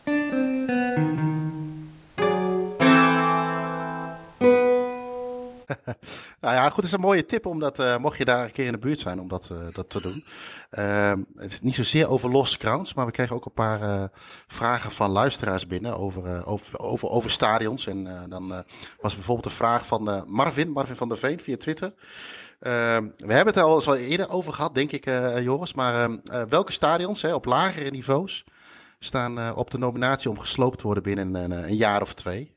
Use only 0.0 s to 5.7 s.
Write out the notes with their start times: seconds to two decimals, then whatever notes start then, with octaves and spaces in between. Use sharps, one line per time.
0.07 D4
0.32 C4
0.69 B3
0.97 D#3
1.18 D#3
2.18 F#3 G#4 D5
2.80 E3 C4 A4
4.41 B3 B4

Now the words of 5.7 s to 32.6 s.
nou ja, goed, het is een mooie tip om dat, uh, mocht je daar een keer in de buurt zijn, om dat, uh, dat te doen. Uh, het is niet zozeer over Lost Crowns, maar we kregen ook een paar vragen van luisteraars binnen over, over, over, over stadions. En dan was bijvoorbeeld een vraag van Marvin, Marvin van der Veen via Twitter. Ehm, we hebben het er al eens al eerder over gehad, denk ik, Joris. Maar ehm, welke stadions hè, op lagere niveaus staan op de nominatie om gesloopt te worden binnen een, een jaar of twee?